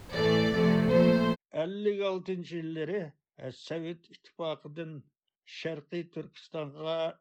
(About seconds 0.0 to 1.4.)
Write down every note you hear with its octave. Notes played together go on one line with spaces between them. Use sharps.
A2 E3 A3 D5
C3 F3 A3
A#2 F3 A3 C5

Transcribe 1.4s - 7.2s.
ellik oltinchi yillari sovet ittifoqidan sharqiy turkistonga